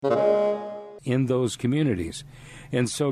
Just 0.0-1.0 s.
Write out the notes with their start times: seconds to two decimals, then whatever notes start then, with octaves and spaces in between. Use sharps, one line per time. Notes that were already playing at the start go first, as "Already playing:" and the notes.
0.04 C#3
0.10 A#2
0.16 G#3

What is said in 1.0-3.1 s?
in those communities. And so,